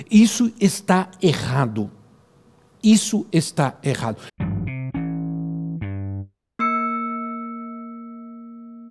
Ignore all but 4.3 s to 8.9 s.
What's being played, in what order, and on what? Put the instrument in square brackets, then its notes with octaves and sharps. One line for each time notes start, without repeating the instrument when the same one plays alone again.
[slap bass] G#1 G2 F3 G3
C3
E3 C#4
G2
[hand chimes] A#3 E6 C#7